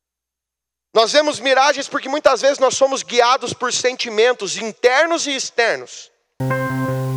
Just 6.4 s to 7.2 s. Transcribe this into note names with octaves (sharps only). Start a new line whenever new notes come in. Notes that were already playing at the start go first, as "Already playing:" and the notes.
Already playing: C3
C4 C5
C3
C3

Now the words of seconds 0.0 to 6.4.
Nós vemos miragens porque muitas vezes nós somos guiados por sentimentos internos e externos,